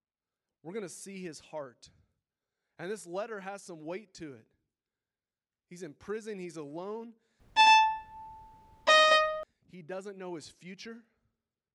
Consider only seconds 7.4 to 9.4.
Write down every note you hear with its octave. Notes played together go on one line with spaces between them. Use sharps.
A5
D#5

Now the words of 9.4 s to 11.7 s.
he doesn't know his future.